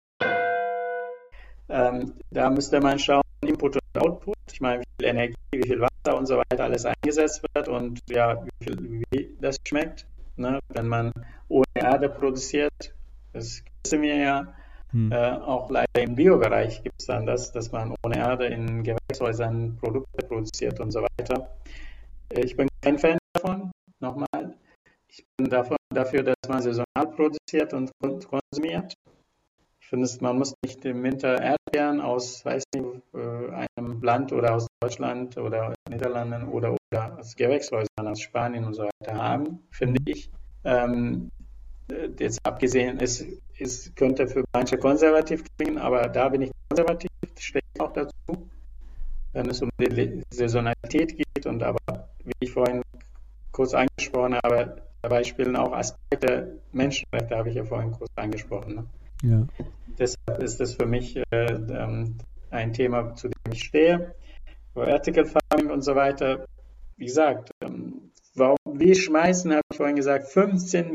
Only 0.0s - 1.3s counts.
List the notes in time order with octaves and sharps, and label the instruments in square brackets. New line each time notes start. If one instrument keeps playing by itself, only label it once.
[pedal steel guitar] B4 F5 G6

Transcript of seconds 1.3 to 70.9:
Ähm, da müsste man schauen, Input und Output. Ich meine, wie viel Energie, wie viel Wasser und so weiter alles eingesetzt wird und ja, wie, viel, wie das schmeckt. Ne? Wenn man ohne Erde produziert, das wissen wir ja. Hm. Äh, auch leider im Biobereich gibt es dann das, dass man ohne Erde in Gewächshäusern Produkte produziert und so weiter. Äh, Ich bin kein Fan davon, nochmal. Ich bin davon, dafür, dass man saisonal produziert und kon- konsumiert. Ich finde, man muss nicht im Winter Erdbeeren aus, weiß nicht, äh, einem Land oder aus Deutschland oder Niederlanden oder, oder aus Gewächshäusern aus Spanien und so weiter haben, finde ich. Ähm, äh, jetzt abgesehen, es, es könnte für manche konservativ klingen, aber da bin ich konservativ, stehe ich auch dazu, wenn es um die Saisonalität geht und aber, wie ich vorhin kurz angesprochen habe, dabei spielen auch Aspekte, Menschenrechte habe ich ja vorhin kurz angesprochen. Ne? Ja. Deshalb ist das für mich äh, ähm, ein Thema, zu dem ich stehe. Vertical Farming und so weiter, wie gesagt, ähm, warum, wir schmeißen, habe ich vorhin gesagt, 15